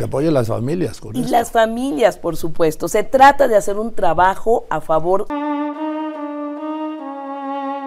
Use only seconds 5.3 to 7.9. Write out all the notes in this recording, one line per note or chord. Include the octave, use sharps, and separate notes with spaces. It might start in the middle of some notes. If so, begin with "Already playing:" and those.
Already playing: D4
D#4
D4
D#4
C#4